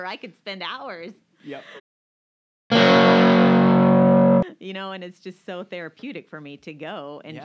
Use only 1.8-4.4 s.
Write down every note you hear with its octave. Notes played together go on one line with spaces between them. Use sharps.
F#3 A#3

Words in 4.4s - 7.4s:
you know and it's just so therapeutic for me to go and Yeah.